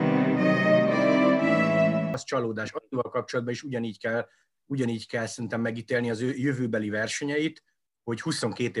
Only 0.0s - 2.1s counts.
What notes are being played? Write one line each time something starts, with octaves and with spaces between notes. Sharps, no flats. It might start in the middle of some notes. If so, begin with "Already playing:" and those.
Already playing: C3 D#3 G3 B3
C3 D#3 F#3 A3 D#5
D#3 G3 C4 E4 D5
A2 E3 G#3 C#4 E4 E5